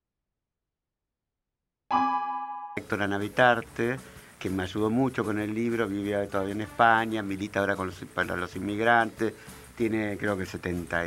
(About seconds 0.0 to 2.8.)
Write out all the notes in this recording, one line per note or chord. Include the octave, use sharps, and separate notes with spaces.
G#5 B5 D6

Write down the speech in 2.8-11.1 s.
Héctor Anavitarte, que me ayudó mucho con el libro, vivía todavía en España, milita ahora con los, para los inmigrantes, tiene creo que 70